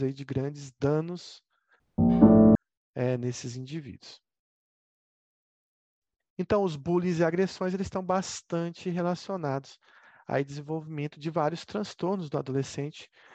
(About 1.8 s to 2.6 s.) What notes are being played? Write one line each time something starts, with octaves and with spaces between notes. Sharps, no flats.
A#1
A2 F3 A3 D4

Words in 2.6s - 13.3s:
é, nesses indivíduos. Então, os bullying e agressões eles estão bastante relacionados ao desenvolvimento de vários transtornos do adolescente,